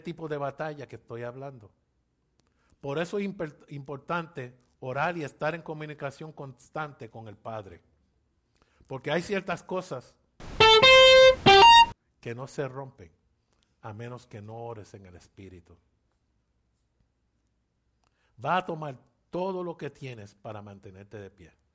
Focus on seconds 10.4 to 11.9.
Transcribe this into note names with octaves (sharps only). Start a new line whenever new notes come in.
A4
C5
G4
A#5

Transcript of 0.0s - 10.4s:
tipo de batalla que estoy hablando. Por eso es importante orar y estar en comunicación constante con el Padre. Porque hay ciertas cosas